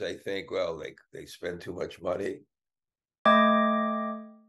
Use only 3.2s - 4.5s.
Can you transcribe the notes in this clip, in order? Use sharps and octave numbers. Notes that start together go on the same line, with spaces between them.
A3 D#5 G5 D6 G#6 A#6